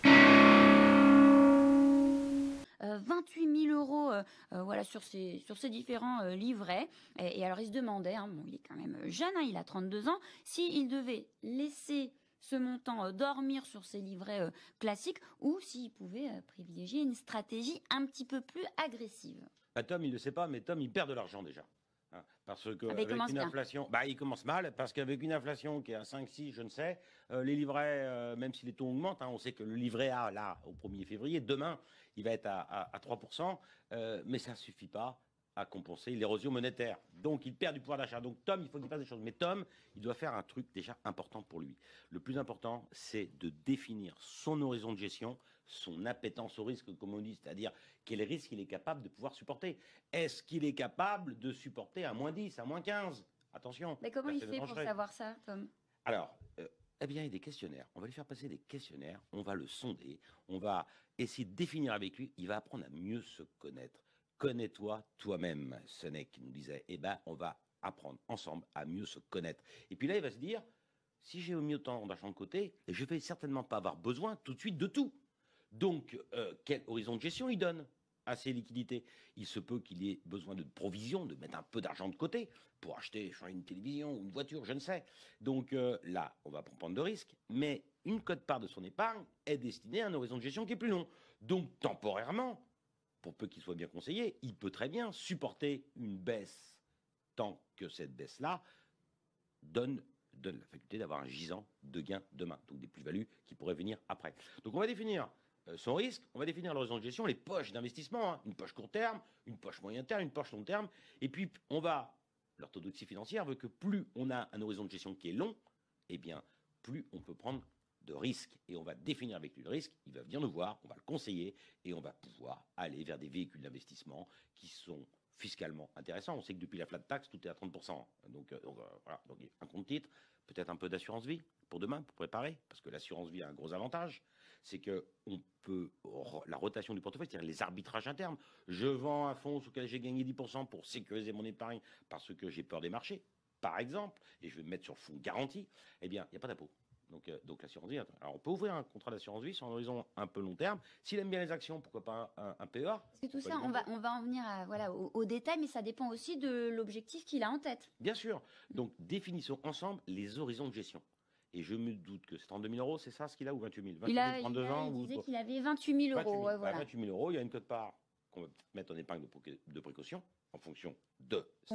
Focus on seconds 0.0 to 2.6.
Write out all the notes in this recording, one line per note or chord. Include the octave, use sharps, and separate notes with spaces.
C#4 D#4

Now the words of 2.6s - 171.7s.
28 000 euros voilà sur ses sur ses différents livrets et, alors il se demandait hein, bon il est quand même jeune hein, il a 32 ans s'il devait laisser ce montant euh, dormir sur ses livrets euh, classiques ou s'il pouvait euh, privilégier une stratégie un petit peu plus agressive. Bah, Tom, il ne sait pas, mais Tom, il perd de l'argent déjà. Hein, parce que ah, avec une inflation, bah, il commence mal parce qu'avec une inflation qui est à 5, 6, je ne sais, les livrets, même si les taux augmentent, hein, on sait que le livret A là au 1er février, demain, il va être à, à, à 3%, mais ça ne suffit pas à compenser l'érosion monétaire. Donc il perd du pouvoir d'achat. Donc Tom, il faut qu'il fasse des choses. Mais Tom, il doit faire un truc déjà important pour lui. Le plus important, c'est de définir son horizon de gestion, son appétence au risque, comme on dit, c'est-à-dire quel risque il est capable de pouvoir supporter. Est-ce qu'il est capable de supporter à moins 10, à moins 15 Attention. Mais comment il fait pour savoir ça, Tom? Alors, euh, eh bien, il y a des questionnaires. On va lui faire passer des questionnaires, on va le sonder, on va essayer de définir avec lui. Il va apprendre à mieux se connaître connais-toi toi-même, Sénèque nous disait. Eh ben, on va apprendre ensemble à mieux se connaître. Et puis là, il va se dire, si j'ai mis autant d'argent de côté, je vais certainement pas avoir besoin tout de suite de tout. Donc, euh, quel horizon de gestion il donne à ses liquidités? Il se peut qu'il ait besoin de provision, de mettre un peu d'argent de côté pour acheter une télévision ou une voiture, je ne sais. Donc euh, là, on va prendre de risques, mais une cote-part de son épargne est destinée à un horizon de gestion qui est plus long. Donc, temporairement, pour peu qu'il soit bien conseillé, il peut très bien supporter une baisse tant que cette baisse-là donne, donne la faculté d'avoir un gisant de gains demain, donc des plus-values qui pourraient venir après. Donc on va définir euh, son risque, on va définir l'horizon de gestion, les poches d'investissement, hein. une poche court terme, une poche moyen terme, une poche long terme, et puis on va, l'orthodoxie financière veut que plus on a un horizon de gestion qui est long, eh bien plus on peut prendre de risque et on va définir avec lui le risque, il va venir nous voir, on va le conseiller et on va pouvoir aller vers des véhicules d'investissement qui sont fiscalement intéressants. On sait que depuis la flat tax, tout est à 30%. Donc, euh, voilà, donc un compte titre, peut-être un peu d'assurance vie pour demain, pour préparer, parce que l'assurance vie a un gros avantage, c'est que on peut la rotation du portefeuille, c'est-à-dire les arbitrages internes. Je vends un fonds sur lequel j'ai gagné 10% pour sécuriser mon épargne parce que j'ai peur des marchés, par exemple, et je vais me mettre sur fonds garanti. Eh bien, il n'y a pas d'impôt. Donc, euh, donc l'assurance vie. Alors, on peut ouvrir un contrat d'assurance vie sur un horizon un peu long terme. S'il aime bien les actions, pourquoi pas un, un PEA C'est tout ça. On va, on va en venir à, voilà, au, détail, mais ça dépend aussi de l'objectif qu'il a en tête. Bien sûr. Donc, définissons ensemble les horizons de gestion. Et je me doute que c'est 32 000 euros, c'est ça ce qu'il a, ou 28 000 il a, il disait qu'il avait 28 000 euros. 28 000, euros, il y a une cote-part qu'on va mettre en épargne de, précaution en fonction de.